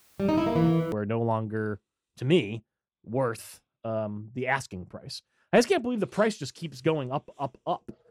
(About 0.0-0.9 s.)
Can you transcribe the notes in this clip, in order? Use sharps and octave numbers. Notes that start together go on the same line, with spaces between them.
G3
D#4
E4
A#3
E3